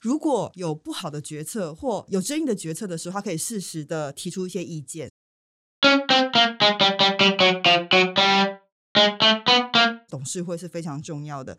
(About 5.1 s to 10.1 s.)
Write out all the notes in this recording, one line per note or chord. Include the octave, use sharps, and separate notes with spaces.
C#4
C4
A#3
G#3
G3
G3
G3
F#3
F3
F#3
G3
G#3
A3
B3
A#3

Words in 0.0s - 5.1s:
如果有不好的决策或有争议的决策的时候，他可以适时的提出一些意见。